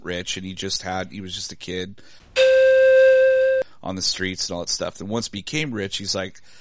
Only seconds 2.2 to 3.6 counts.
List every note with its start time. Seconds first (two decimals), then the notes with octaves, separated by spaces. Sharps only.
2.37 C5